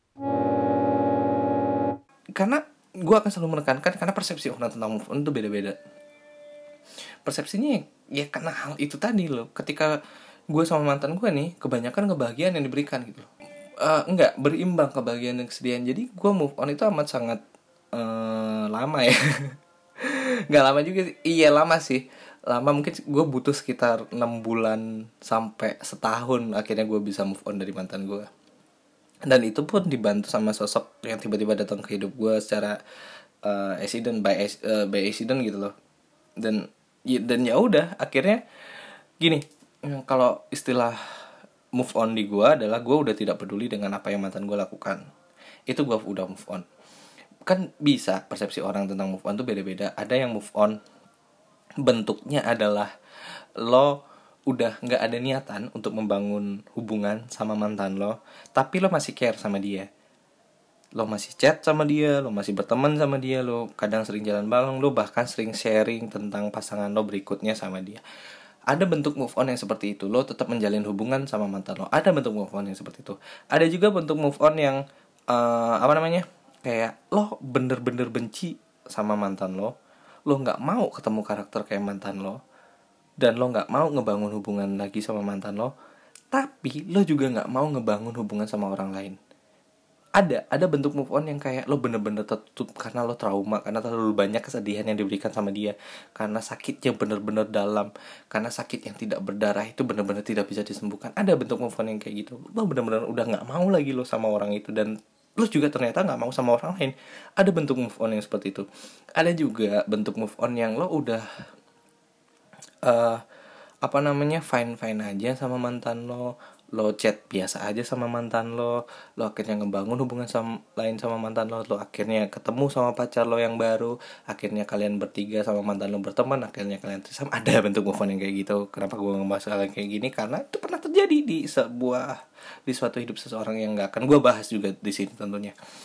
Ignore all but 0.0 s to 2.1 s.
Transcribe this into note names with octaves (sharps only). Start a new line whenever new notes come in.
G2 A#2 C#4